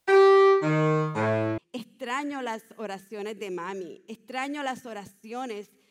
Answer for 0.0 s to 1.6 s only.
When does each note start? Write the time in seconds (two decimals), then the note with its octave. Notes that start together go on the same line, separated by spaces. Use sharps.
0.08 G4
0.62 D#3
1.15 A2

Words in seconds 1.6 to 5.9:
Extraño las oraciones de mami, extraño las oraciones